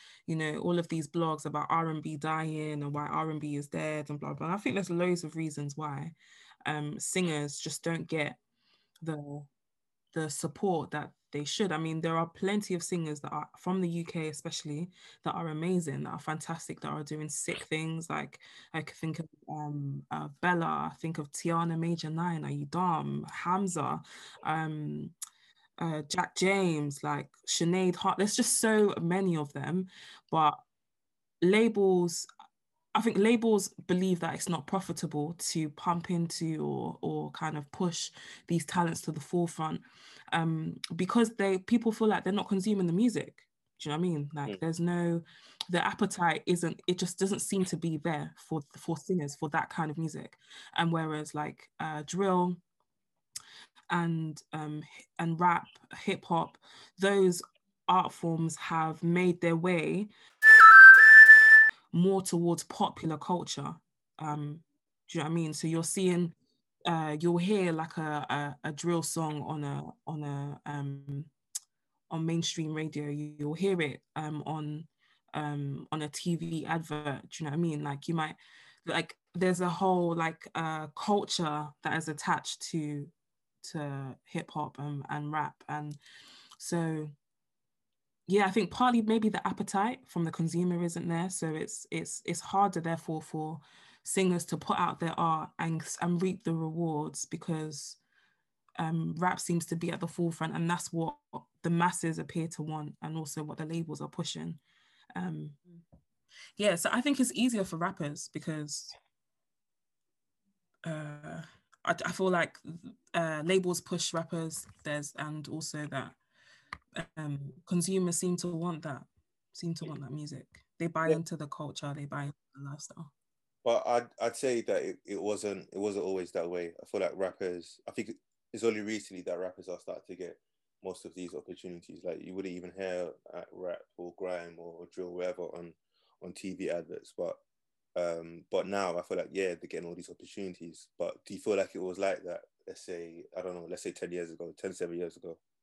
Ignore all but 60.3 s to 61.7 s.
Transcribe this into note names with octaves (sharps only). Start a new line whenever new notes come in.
A6
E6
G6
G6
A6
A6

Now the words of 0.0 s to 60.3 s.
you know all of these blogs about R and B dying and why R and B is dead and blah blah. And I think there's loads of reasons why um singers just don't get the the support that they should. I mean, there are plenty of singers that are from the UK, especially that are amazing, that are fantastic, that are doing sick things. Like I could think of um, uh, Bella, I think of Tiana Major9, Ayudam, Hamzaa, um, uh, Jack James, like Sinead Harnett. There's just so many of them, but labels. I think labels believe that it's not profitable to pump into or or kind of push these talents to the forefront um, because they people feel like they're not consuming the music. Do you know what I mean? Like Mm. there's no the appetite isn't it just doesn't seem to be there for for singers for that kind of music. And whereas like uh, drill and um, and rap, hip hop, those art forms have made their way